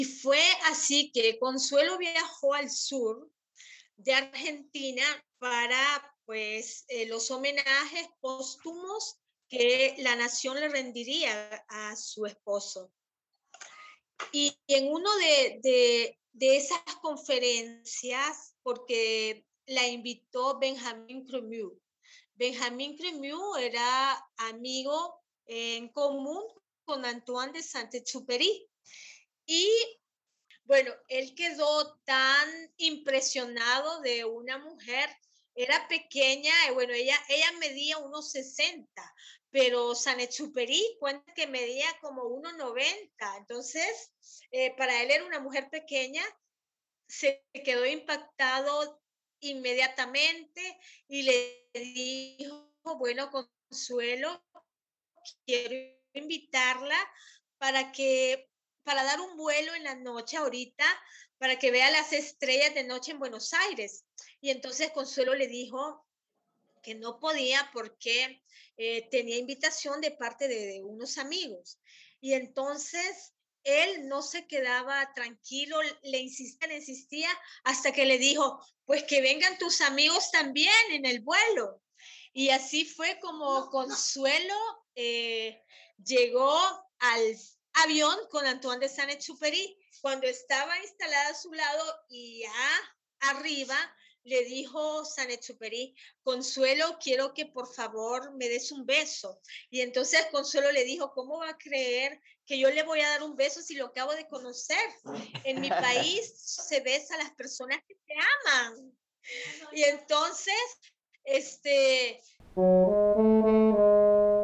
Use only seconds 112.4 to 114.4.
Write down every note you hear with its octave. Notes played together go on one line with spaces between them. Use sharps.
F#3
G#3
A3
A3
G#3